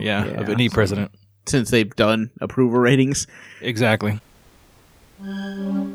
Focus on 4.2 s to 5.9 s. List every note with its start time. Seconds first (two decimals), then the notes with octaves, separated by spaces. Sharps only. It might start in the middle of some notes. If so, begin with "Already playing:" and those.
5.17 G3 G6 G#6
5.54 G3 C#4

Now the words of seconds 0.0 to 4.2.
Yeah, of any president. since they've done approval ratings. Exactly.